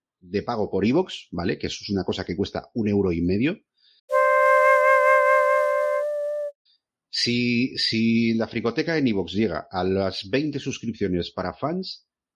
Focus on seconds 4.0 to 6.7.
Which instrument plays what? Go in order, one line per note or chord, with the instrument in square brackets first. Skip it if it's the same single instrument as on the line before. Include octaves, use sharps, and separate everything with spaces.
[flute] C5 [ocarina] D5